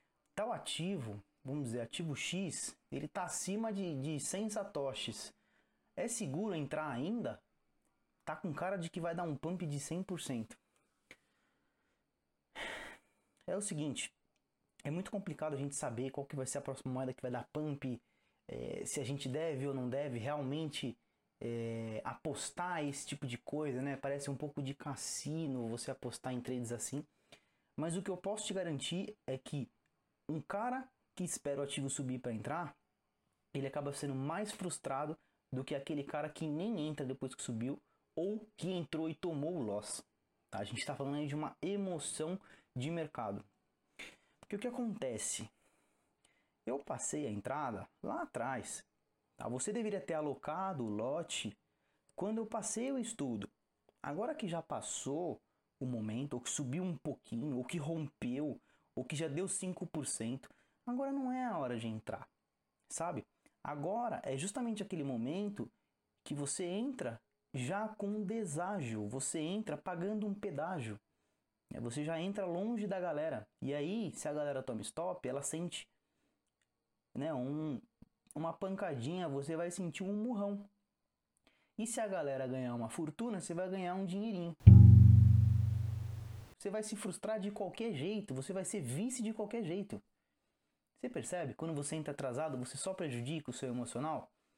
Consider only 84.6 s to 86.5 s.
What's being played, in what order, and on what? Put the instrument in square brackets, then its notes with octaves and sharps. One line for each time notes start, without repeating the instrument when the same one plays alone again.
[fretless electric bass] F#2 A#2 F#3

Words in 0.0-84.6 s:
tal ativo, vamos dizer, ativo X, ele está acima de, de 100 satoshis. É seguro entrar ainda? Tá com cara de que vai dar um pump de 100%. É o seguinte, é muito complicado a gente saber qual que vai ser a próxima moeda que vai dar pump, é, se a gente deve ou não deve realmente é, apostar esse tipo de coisa, né? Parece um pouco de cassino você apostar em trades assim. Mas o que eu posso te garantir é que um cara que espera o ativo subir para entrar, ele acaba sendo mais frustrado do que aquele cara que nem entra depois que subiu ou que entrou e tomou o loss. Tá? A gente está falando de uma emoção de mercado. Porque o que acontece? Eu passei a entrada lá atrás. Tá? Você deveria ter alocado o lote quando eu passei o estudo. Agora que já passou o momento, ou que subiu um pouquinho, ou que rompeu, ou que já deu 5%, agora não é a hora de entrar. Sabe? Agora é justamente aquele momento que você entra já com deságio, você entra pagando um pedágio. É, você já entra longe da galera. E aí, se a galera toma stop, ela sente né, um, uma pancadinha, você vai sentir um murrão. E se a galera ganhar uma fortuna, você vai ganhar um dinheirinho.